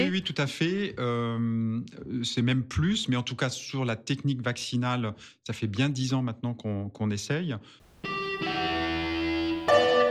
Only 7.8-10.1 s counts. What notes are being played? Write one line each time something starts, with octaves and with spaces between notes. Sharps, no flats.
G4
E4 F#5
B4 D5 F#5